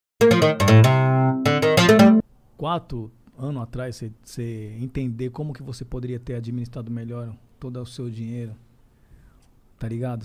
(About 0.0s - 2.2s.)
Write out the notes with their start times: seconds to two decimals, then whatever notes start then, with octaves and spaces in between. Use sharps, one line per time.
0.21 A#3
0.31 F3
0.42 D#3
0.60 G2
0.68 A2
0.84 C3
1.46 D3
1.62 D#3
1.77 F3
1.89 A3
1.99 G3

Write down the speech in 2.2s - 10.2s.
quatro anos atrás, você, você entender como que você poderia ter administrado melhor todo o seu dinheiro, tá ligado?